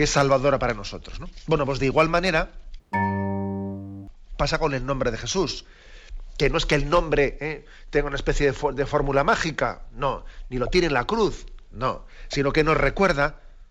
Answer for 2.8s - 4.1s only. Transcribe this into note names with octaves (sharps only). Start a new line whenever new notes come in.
G2 G3 A#5 A6 C#7